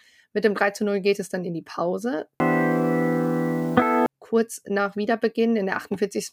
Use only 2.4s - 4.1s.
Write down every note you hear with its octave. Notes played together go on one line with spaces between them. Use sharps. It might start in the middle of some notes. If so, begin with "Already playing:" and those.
Already playing: E3 B3 D4 G4 C5
B3 E4 A4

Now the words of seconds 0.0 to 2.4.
Mit dem 3 0 geht es dann in die Pause.